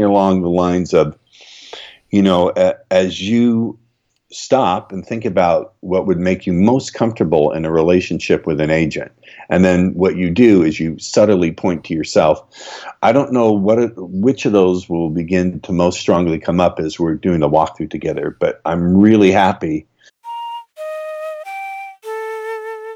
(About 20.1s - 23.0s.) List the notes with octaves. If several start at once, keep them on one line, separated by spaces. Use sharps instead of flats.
A#5
D#5
G5
A4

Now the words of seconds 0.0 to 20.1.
along the lines of, you know, as you stop and think about what would make you most comfortable in a relationship with an agent, and then what you do is you subtly point to yourself. I don't know what it, which of those will begin to most strongly come up as we're doing the walkthrough together, but I'm really happy